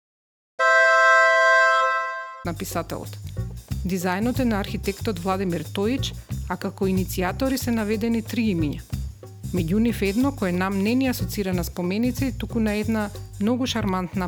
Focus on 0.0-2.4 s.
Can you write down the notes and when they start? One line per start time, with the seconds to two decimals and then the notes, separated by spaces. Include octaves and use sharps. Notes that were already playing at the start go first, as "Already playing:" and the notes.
0.59 C5 E5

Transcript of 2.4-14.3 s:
на писателот. Дизајнот е на архитектот Владимир Тојич, а како иницијатори се наведени три имиња. Меѓу нив едно кое нам не ни асоцира на споменици, туку на една многу шармантна